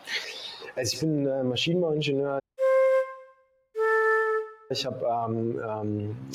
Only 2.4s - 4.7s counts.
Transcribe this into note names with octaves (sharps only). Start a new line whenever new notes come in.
C5
A4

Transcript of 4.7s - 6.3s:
Ich habe ähm, ähm,